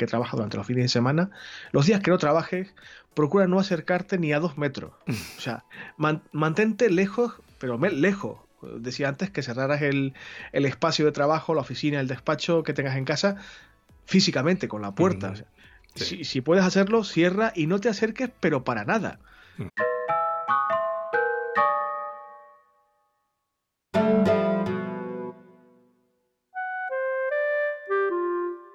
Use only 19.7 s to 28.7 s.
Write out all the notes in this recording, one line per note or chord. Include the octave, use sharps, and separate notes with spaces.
B4 D#5 C6 A6 A#6
E5 G#5 E6
G#5 C#6 D#6 F#6
E5 C6
A#4 B4 G#5 F#6 G6
D5 G#5 C#6 D#6 A6 A#6
D3 G3 A3
F3 G3 E4
B2
F#5
C5
D5
G4
F4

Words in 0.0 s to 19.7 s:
que trabaja durante los fines de semana, los días que no trabajes, procura no acercarte ni a dos metros. O sea, mantente lejos, pero lejos. Decía antes que cerraras el, espacio de trabajo, la oficina, el despacho que tengas en casa, físicamente, con la puerta. si, puedes hacerlo, cierra y no te acerques, pero para nada.